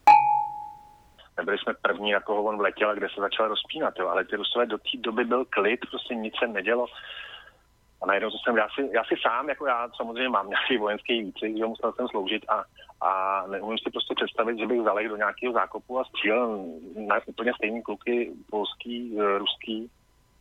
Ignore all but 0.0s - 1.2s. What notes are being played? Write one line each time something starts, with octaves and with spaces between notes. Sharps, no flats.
G#5 A5